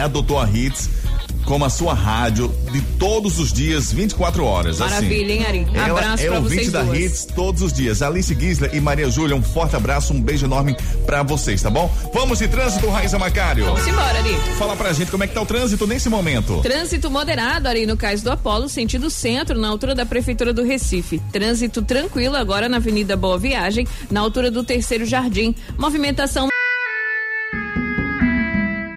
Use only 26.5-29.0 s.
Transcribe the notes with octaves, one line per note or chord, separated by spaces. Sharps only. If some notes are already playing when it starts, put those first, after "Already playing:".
Already playing: B4
A4
A3 G#4
B3
C#4
B3 E4
A3
G#3